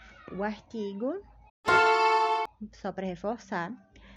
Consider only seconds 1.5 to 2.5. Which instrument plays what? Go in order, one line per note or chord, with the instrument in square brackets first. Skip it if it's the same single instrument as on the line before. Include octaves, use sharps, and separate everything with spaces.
[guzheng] F4 F#4 F5 [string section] A4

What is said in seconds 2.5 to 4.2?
só para reforçar,